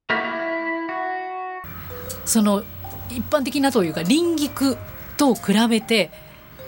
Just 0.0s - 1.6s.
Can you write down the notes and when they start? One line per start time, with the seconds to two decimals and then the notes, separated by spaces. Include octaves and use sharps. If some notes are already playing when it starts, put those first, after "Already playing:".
0.10 A3 A#3 D#4 E4 F#4
0.23 E4
0.89 F#4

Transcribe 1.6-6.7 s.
その一般的なというか輪菊と比べて